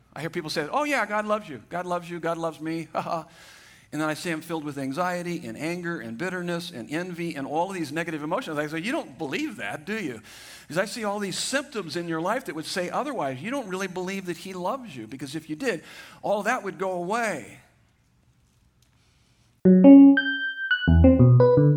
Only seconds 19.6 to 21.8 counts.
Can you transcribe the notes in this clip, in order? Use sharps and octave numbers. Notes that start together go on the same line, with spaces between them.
F#3
C#4
G6
F#6
E2
C4
B2
B4
D3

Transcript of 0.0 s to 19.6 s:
I hear people say, "Oh yeah, God loves you. God loves you. God loves me." And then I see him filled with anxiety and anger and bitterness and envy and all of these negative emotions. I say, You don't believe that, do you? Because I see all these symptoms in your life that would say otherwise. You don't really believe that he loves you, because if you did, all that would go away.